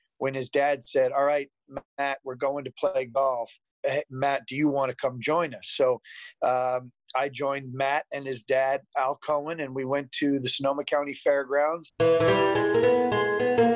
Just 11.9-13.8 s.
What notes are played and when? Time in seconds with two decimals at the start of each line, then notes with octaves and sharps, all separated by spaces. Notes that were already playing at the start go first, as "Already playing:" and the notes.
12.00 E3
12.20 E3
12.28 G3
12.55 G#3
12.74 A#3
12.83 B3
13.12 G#3
13.40 B3
13.58 A#3